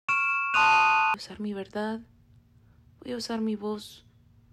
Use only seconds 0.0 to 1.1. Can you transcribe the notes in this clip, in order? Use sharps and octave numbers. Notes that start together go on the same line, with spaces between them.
C#6 F6 D7 E7
A5 C6 D#6 F#6 D#7 F7